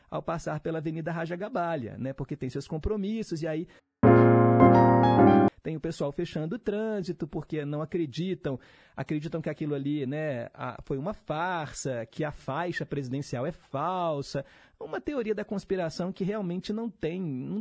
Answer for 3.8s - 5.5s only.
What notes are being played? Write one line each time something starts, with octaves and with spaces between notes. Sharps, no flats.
A#2 G#3 C4 F4
A#2 G3 C4 F4 C6
A#5
A#5
G#5
G#2 G3 C#4 F4 G#5
G5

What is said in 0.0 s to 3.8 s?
ao passar pela Avenida Raja Gabalha, né? Porque tem seus compromissos e aí